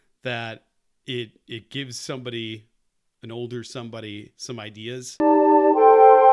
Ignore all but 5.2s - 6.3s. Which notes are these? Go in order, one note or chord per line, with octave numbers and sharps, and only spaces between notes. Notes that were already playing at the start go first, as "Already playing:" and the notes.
Already playing: D#4 G4 D5 A5
A4 C5 G5 C6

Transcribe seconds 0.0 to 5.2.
that it it gives somebody an older somebody some ideas